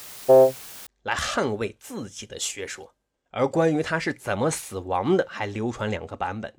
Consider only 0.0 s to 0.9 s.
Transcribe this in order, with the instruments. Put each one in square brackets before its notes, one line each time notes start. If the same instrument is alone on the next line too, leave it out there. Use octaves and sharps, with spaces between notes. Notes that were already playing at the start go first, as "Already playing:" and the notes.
[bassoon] C3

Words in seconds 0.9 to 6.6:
来捍卫自己的学说，而关于他是怎么死亡的，还流传两个版本。